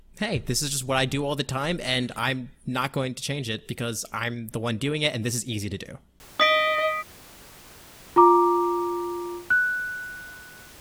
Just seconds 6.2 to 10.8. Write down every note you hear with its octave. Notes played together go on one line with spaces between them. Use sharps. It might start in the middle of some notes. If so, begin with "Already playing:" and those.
D#5 D#6 B6 D7
F4 A#5 D6
F#6